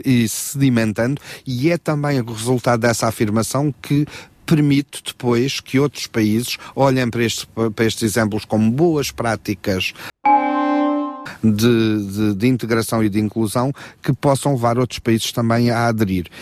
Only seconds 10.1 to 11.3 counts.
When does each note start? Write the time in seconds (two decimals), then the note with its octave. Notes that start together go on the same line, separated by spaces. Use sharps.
10.25 C4 D4 G#5 C6